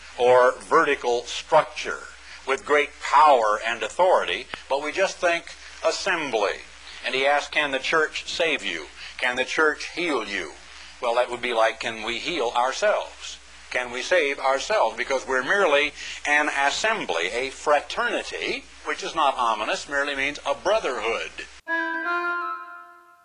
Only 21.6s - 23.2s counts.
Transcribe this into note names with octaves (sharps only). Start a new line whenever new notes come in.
E4 G#6
G6
G6
F4 F6
F6
E6